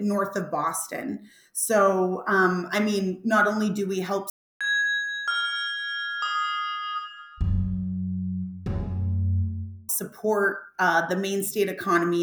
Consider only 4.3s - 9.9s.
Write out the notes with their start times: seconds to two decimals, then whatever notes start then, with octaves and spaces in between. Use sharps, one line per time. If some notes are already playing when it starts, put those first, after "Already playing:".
4.61 G#6
5.28 F6
6.22 D#6
7.41 F#2
8.66 F#2 A3